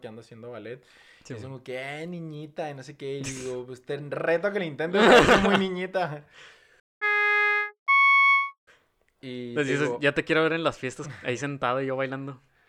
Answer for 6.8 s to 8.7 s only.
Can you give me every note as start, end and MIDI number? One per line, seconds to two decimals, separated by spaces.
7.03 7.64 68
7.89 8.45 85